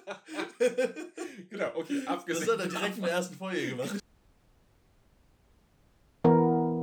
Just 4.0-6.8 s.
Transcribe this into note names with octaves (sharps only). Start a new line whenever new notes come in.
E3 B3 A#4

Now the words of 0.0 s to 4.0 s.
genau, okay, das abgesehen. hat er direkt in der ersten Folge gemacht.